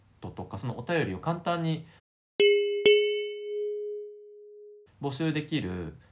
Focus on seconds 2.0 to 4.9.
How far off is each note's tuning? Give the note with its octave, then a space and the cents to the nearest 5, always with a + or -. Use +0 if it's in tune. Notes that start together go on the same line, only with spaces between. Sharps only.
G#4 -25
G#4 +5